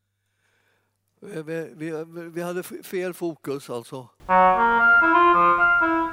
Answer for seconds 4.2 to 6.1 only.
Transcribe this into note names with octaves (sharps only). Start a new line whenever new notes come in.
F#3
A#3
F5
E4
F4
F3
F5
E4